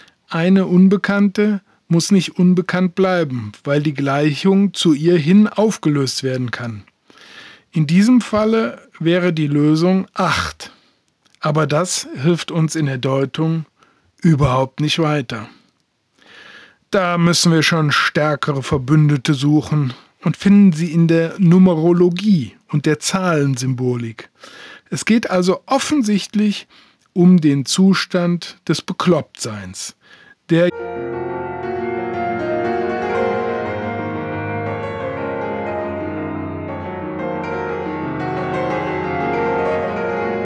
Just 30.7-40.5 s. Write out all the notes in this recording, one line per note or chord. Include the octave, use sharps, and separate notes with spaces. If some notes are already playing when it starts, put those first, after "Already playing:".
Already playing: F2 A#4
F3
C3
F2 F#4
F2
F3
A#2 F#4
A#3
F#3
A#2 F4
A#2
D#4
A#3
A#2 F#4
G#3
F#4
F3 G#4
A#4
A#2 C5
A#2
G#3
G#2 C5
A#3
D#3
G#2
G#2
A#3
F2 C#5
F3 C#5
C#3 C5
G#3 A#4
F2
G#4
F3
F#2 D#5
G#3
D#3
F#2
F#2
G#3
F2 C#5
F#3
D#3
A#3 C5
F2
A#4
F#3
F2 G#4
D#3
C3
F#3 F#4
F2 C#5
D#3 C5
F2 G#4
F#3 F#4
C#3 F4
A#3 G#4
F2 A#4
C5
F#3 D#5
C#5
A#2 D#5
G#3 C#5
A#4
F3 G#4
G#4
A#2 F#4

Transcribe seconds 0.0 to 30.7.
eine Unbekannte muss nicht unbekannt bleiben, weil die Gleichung zu ihr hin aufgelöst werden kann. In diesem Falle wäre die Lösung 8. Aber das hilft uns in der Deutung überhaupt nicht weiter. Da müssen wir schon stärkere Verbündete suchen und finden sie in der Numerologie und der Zahlensymbolik. Es geht also offensichtlich um den Zustand des Beklopptseins, der